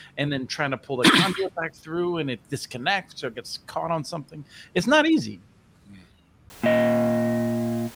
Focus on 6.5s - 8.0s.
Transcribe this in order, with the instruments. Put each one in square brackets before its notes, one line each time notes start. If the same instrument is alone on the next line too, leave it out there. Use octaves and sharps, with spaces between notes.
[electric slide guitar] A#2 D#5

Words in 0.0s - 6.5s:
and then trying to pull the conduit back through and it disconnects or gets caught on something. It's not easy.